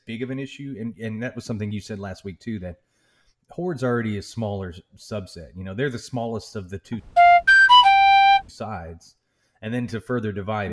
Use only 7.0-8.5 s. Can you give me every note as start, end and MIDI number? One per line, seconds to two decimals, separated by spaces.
7.16 7.36 77
7.47 7.65 91
7.69 7.82 83
7.84 8.36 79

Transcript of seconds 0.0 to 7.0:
big of an issue. And and that was something you said last week too that Horde's already a smaller subset. You know, they're the smallest of the two